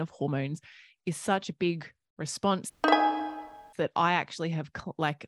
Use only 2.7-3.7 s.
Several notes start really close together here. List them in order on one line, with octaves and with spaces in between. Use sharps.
D#4 E5 G#5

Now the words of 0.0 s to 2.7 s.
of hormones is such a big response